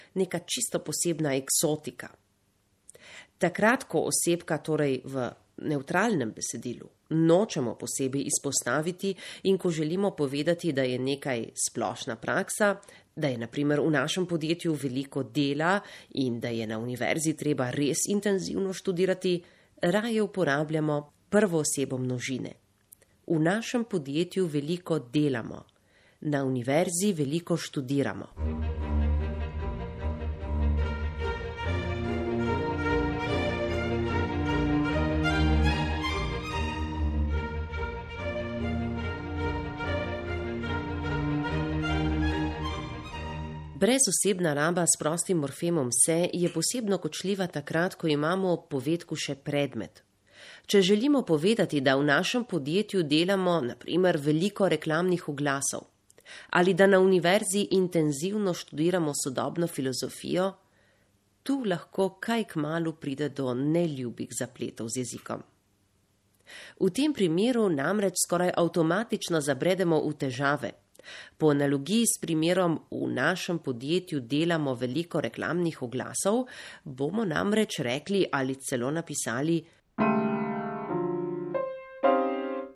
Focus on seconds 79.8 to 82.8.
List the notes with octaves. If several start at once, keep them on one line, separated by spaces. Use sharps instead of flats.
C#2 D#3 G3 A3 C6 D#7
D3 F3 F#3
C5
C4 C#4 D#4 G4 C5 F5